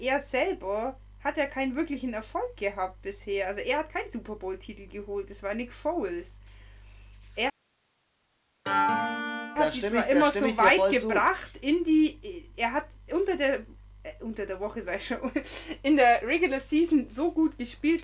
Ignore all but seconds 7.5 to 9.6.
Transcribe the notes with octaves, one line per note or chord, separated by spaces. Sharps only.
G3 D4
A#3 D4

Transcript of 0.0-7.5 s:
er selber hat er keinen wirklichen Erfolg gehabt bisher. Also er hat keinen Super Bowl-Titel geholt, das war Nick Foles. Er